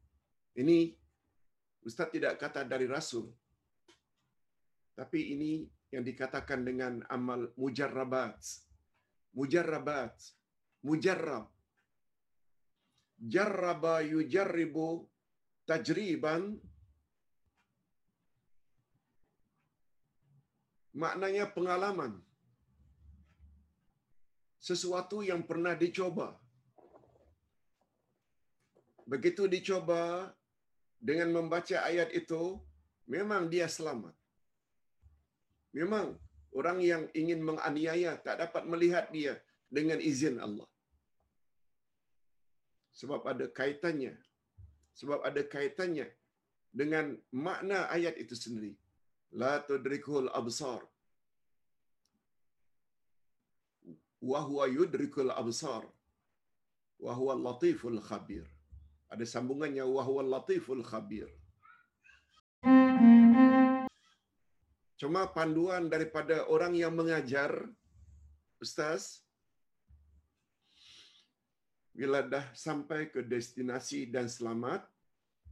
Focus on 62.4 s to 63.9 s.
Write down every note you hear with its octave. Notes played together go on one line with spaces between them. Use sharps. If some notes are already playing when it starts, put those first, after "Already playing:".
C4
A#3
C4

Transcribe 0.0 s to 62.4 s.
Ini Ustaz tidak kata dari Rasul. Tapi ini yang dikatakan dengan amal mujarrabat. Mujarrabat. Mujarrab. Jarraba yujarribu tajriban. Maknanya pengalaman sesuatu yang pernah dicoba. Begitu dicoba dengan membaca ayat itu, memang dia selamat. Memang orang yang ingin menganiaya tak dapat melihat dia dengan izin Allah. Sebab ada kaitannya. Sebab ada kaitannya dengan makna ayat itu sendiri. La tudrikul absar wa huwa yudrikul absar wa huwa latiful khabir. Ada sambungannya wa huwa latiful khabir.